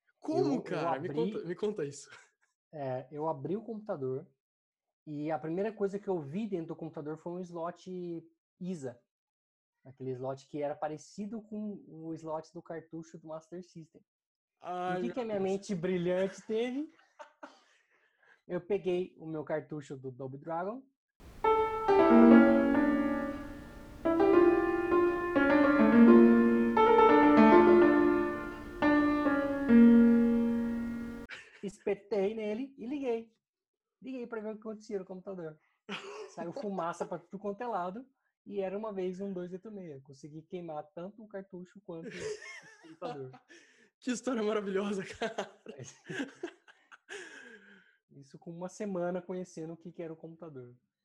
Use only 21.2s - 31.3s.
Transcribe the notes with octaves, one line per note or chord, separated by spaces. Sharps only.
A4
G4
E4
A#3
A#3
C#4
D4
E4
G4
F4
F4
C#4
D4
C#4
A3
A#3
F4
A4
A#4
A4
D4
D4
A3
F4
F4
D4
D4
C#4
A#3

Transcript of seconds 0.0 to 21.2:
Como, eu, cara? Eu abri... me, conta, me conta isso. É, eu abri o computador e a primeira coisa que eu vi dentro do computador foi um slot ISA. Aquele slot que era parecido com o slot do cartucho do Master System. Ai, o que, que a minha mente brilhante teve? Eu peguei o meu cartucho do Double Dragon,